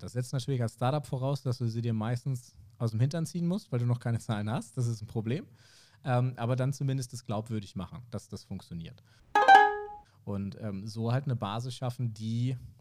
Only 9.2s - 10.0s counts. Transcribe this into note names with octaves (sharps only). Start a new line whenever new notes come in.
G#4
C5
G5
G#4